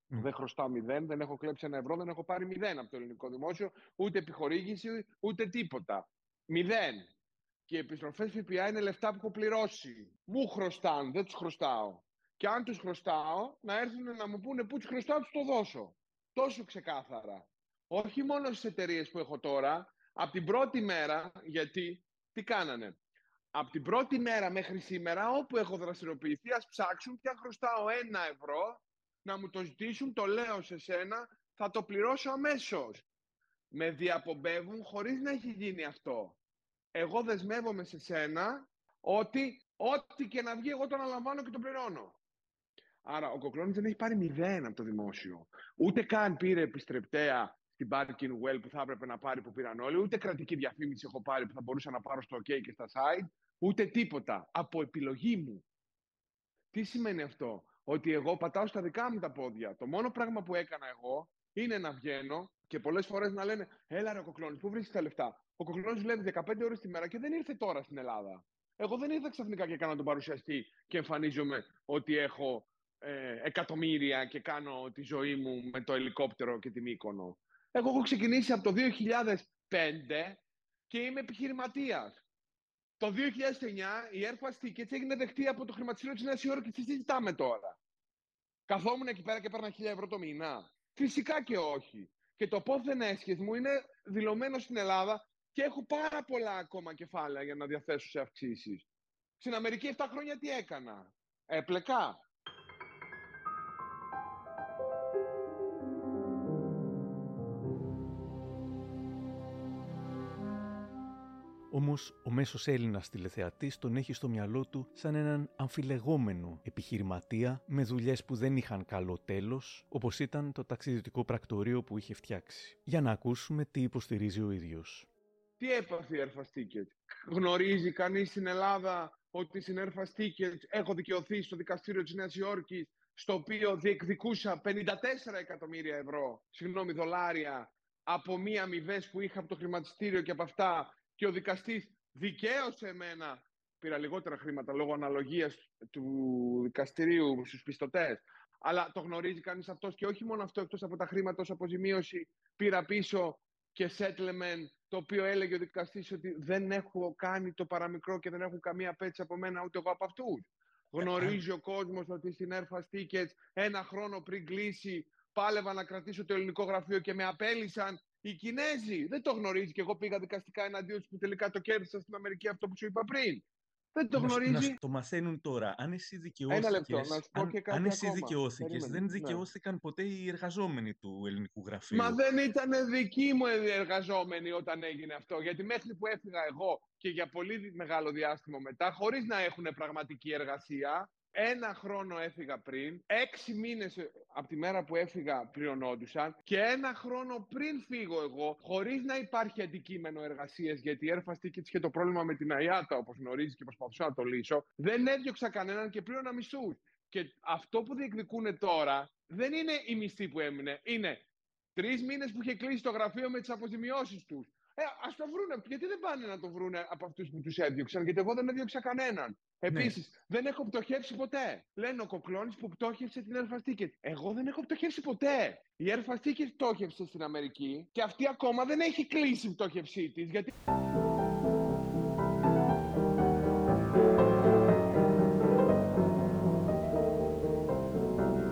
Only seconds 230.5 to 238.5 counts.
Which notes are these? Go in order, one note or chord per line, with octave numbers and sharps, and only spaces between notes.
C2 A5
C3 E3 A3
C2 G5
C3 E3 A3
C2
C3 E3 A3
C2 B5
C3 E3 A3 A5
F#5
D#2 G5
D#3 G3
D#2 F#5
D#3 G3
A1
A2 F#3 A3
A1 C5
A2 F#3 A3
F#2 D#5
D#3 G3
F#2
D#3 G3 A4
B4
C5
G1 D#5
F#2 E3
G1
F#2 E3
D#2 D#5
E5
D#3 A3 D#5
D#2
D#3 A3
C2 C5
B2 F#3 A3
C2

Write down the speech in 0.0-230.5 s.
Mm. Δεν χρωστάω μηδέν, δεν έχω κλέψει ένα ευρώ, δεν έχω πάρει μηδέν από το ελληνικό δημόσιο, ούτε επιχορήγηση, ούτε τίποτα. Μηδέn. Και οι επιστροφές ΦΠΑ είναι λεφτά που έχω πληρώσει. Μου χρωστάνε, δεν τους χρωστάω. Και αν τους χρωστάω, να έρθουν να μου πούνε πού τους χρωστάω, τους το δώσω. Τόσο ξεκάθαρα. Όχι μόνο στις εταιρείες που έχω τώρα, από την πρώτη μέρα, γιατί τι κάνανε. Από την πρώτη μέρα μέχρι σήμερα, όπου έχω δραστηριοποιηθεί, ας ψάξουν και αν χρωστάω ένα ευρώ, να μου το ζητήσουν, το λέω σε σένα, θα το πληρώσω αμέσως. Με διαπομπεύουν χωρίς να έχει γίνει αυτό. Εγώ δεσμεύομαι σε σένα ότι ό,τι και να βγει, εγώ το αναλαμβάνω και το πληρώνω. Άρα ο Κοκλώνης δεν έχει πάρει μηδέν από το δημόσιο. Ούτε καν πήρε επιστρεπτέα στην Barking Well που θα έπρεπε να πάρει που πήραν όλοι, ούτε κρατική διαφήμιση έχω πάρει που θα μπορούσα να πάρω στο OK και στα site, ούτε τίποτα. Από επιλογή μου. Τι σημαίνει αυτό, Ότι εγώ πατάω στα δικά μου τα πόδια. Το μόνο πράγμα που έκανα εγώ είναι να βγαίνω και πολλές φορές να λένε Έλα ρε Κοκλώνης, πού βρίσκεις τα λεφτά; Ο Κοκλώνης δουλεύει 15 ώρες τη μέρα και δεν ήρθε τώρα στην Ελλάδα. Εγώ δεν ήρθα ξαφνικά και έκανα τον παρουσιαστή και εμφανίζομαι ότι έχω ε, εκατομμύρια και κάνω τη ζωή μου με το ελικόπτερο και την οίκονο. Εγώ έχω ξεκινήσει από το 2005 και είμαι επιχειρηματίας. Το 2009 η Airfast Tickets έγινε δεχτή από το χρηματιστήριο της Νέας Υόρκης. Τι συζητάμε τώρα; Καθόμουν εκεί πέρα και έπαιρνα 1000 ευρώ το μήνα; Φυσικά και όχι. Και το πόθεν έσχες μου είναι δηλωμένο στην Ελλάδα και έχω πάρα πολλά ακόμα κεφάλαια για να διαθέσω σε αυξήσεις. Στην Αμερική 7 χρόνια τι έκανα; Έπλεκα. Όμως, ο μέσος Έλληνας τηλεθεατής τον έχει στο μυαλό του σαν έναν αμφιλεγόμενο επιχειρηματία με δουλειές που δεν είχαν καλό τέλος, όπως ήταν το ταξιδιωτικό πρακτορείο που είχε φτιάξει. Για να ακούσουμε τι υποστηρίζει ο ίδιος. Τι έπαθε η Airfast Γνωρίζει κανείς στην Ελλάδα ότι στην Airfast έχω δικαιωθεί στο δικαστήριο της Νέας Υόρκης, στο οποίο διεκδικούσα 54 εκατομμύρια ευρώ, συγγνώμη, δολάρια, από μία αμοιβές που είχα από το χρηματιστήριο και από αυτά και ο δικαστής δικαίωσε εμένα, πήρα λιγότερα χρήματα λόγω αναλογίας του δικαστηρίου στους πιστωτές, αλλά το γνωρίζει κανείς αυτός και όχι μόνο αυτό, εκτός από τα χρήματα ως αποζημίωση, πήρα πίσω και settlement, το οποίο έλεγε ο δικαστής ότι δεν έχω κάνει το παραμικρό και δεν έχουν καμία απέτηση από μένα ούτε εγώ από αυτούς. Γνωρίζει ο κόσμος ότι στην Airfast Tickets ένα χρόνο πριν κλείσει πάλευα να κρατήσω το ελληνικό γραφείο και με απέλησαν οι Κινέζοι. Δεν το γνωρίζει και εγώ πήγα δικαστικά εναντίον τους που τελικά το κέρδισα στην Αμερική αυτό που σου είπα πριν. Δεν το γνωρίζει. Να το μαθαίνουν τώρα. Αν εσύ δικαιώθηκες. λεπτό, να σου πω και κάτι αν, εσύ δικαιώθηκες, δεν ναι. δικαιώθηκαν ποτέ οι εργαζόμενοι του ελληνικού γραφείου. Μα δεν ήταν δικοί μου οι εργαζόμενοι όταν έγινε αυτό. Γιατί μέχρι που έφυγα εγώ και για πολύ μεγάλο διάστημα μετά, χωρίς να έχουν πραγματική εργασία, Ένα χρόνο έφυγα πριν, έξι μήνες από τη μέρα που έφυγα πληρωνόντουσαν και ένα χρόνο πριν φύγω εγώ, χωρίς να υπάρχει αντικείμενο εργασίας, γιατί η Airfast Tickets είχε το πρόβλημα με την ΑΙΑΤΑ, όπως γνωρίζεις και προσπαθούσα να το λύσω, δεν έδιωξα κανέναν και πλήρωνα μισούς. Και αυτό που διεκδικούν τώρα δεν είναι η μισθή που έμεινε, είναι τρεις μήνες που είχε κλείσει το γραφείο με τις αποζημιώσεις τους. Ε, ας το βρούνε. Γιατί δεν πάνε να το βρούνε από αυτούς που τους έδιωξαν, Γιατί εγώ δεν έδιωξα κανέναν. Επίσης, ναι. δεν έχω πτωχεύσει ποτέ. Λένε ο Κοκλώνης που πτώχευσε την Airfast Εγώ δεν έχω πτωχεύσει ποτέ. Η Airfast πτώχευσε στην Αμερική και αυτή ακόμα δεν έχει κλείσει η πτώχευσή της, γιατί